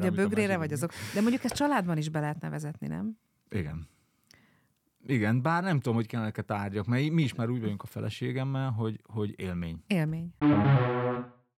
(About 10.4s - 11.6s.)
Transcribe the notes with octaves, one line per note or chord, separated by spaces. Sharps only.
D3
G#2
C#3
B2